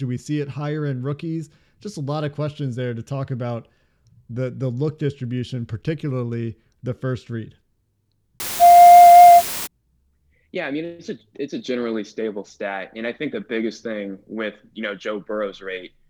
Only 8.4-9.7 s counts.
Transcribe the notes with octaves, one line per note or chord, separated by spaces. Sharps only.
F5